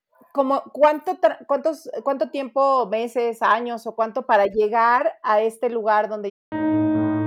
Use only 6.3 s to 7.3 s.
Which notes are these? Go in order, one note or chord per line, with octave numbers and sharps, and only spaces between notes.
A2 D#4
A2
A2